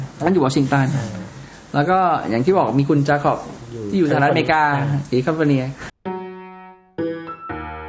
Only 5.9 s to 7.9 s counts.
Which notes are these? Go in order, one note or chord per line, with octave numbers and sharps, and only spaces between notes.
F#3
E3
E6
D#2